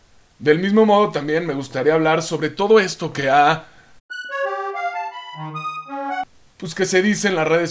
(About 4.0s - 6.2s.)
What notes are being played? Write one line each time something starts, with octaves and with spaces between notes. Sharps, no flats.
F#6
C#5
G4
F5
A5
B5
D#3
D#6
C#4
F#5